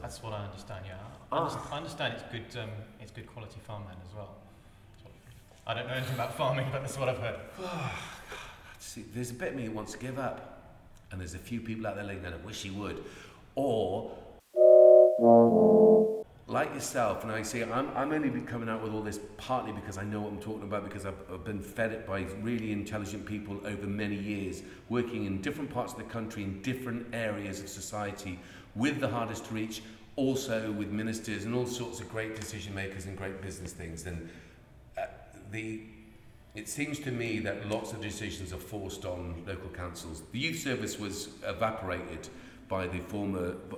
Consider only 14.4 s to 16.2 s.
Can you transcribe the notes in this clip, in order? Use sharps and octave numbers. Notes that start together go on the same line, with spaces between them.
F#4 C5 D5 D#5
A#2
F2 G#3 A3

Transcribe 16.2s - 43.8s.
like yourself. And I say I'm I'm only coming out with all this partly because I know what I'm talking about because I've, I've been fed it by really intelligent people over many years, working in different parts of the country in different areas of society, with the hardest to reach, also with ministers and all sorts of great decision makers and great business things. And uh, the it seems to me that lots of decisions are forced on local councils. The youth service was evaporated by the former